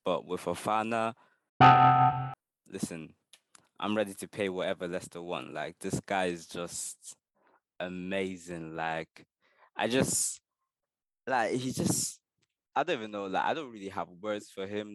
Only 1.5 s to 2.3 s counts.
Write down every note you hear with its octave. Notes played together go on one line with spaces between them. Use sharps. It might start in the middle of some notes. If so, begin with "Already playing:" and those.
C3 F#5 G5 A5 D#6 E6